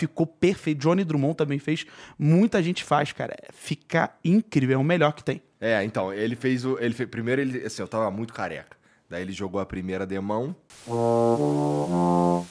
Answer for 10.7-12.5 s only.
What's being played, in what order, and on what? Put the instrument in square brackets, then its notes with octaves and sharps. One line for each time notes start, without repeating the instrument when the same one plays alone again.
[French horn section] A#2
D2 D3
F2 F3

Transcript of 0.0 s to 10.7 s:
Ficou perfeito. Johnny Drummond também fez. Muita gente faz, cara. Fica incrível. É o melhor que tem. É, então, ele fez o. Ele fez, primeiro, ele, assim, eu tava muito careca. Daí ele jogou a primeira demão.